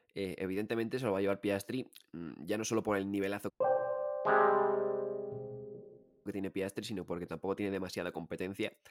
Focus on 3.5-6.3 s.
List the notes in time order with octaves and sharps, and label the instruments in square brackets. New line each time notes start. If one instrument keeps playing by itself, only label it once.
[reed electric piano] C5 D5 G5
[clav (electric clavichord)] C3 G3 G#3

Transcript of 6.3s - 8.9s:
que tiene Piastri, sino porque tampoco tiene demasiada competencia.